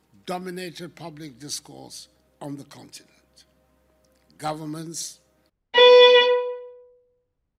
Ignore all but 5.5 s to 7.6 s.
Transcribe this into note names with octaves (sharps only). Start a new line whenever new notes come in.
B4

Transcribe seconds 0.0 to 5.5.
dominated public discourse on the continent. Governments,